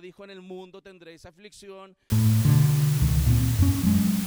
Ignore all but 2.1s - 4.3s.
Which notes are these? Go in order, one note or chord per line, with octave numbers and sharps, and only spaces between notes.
A2
B2 D3
C#2 D#3
A#2 C4
F#2 C#4
F#3 G#3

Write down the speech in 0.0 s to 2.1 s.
dijo, en el mundo tendréis aflicción,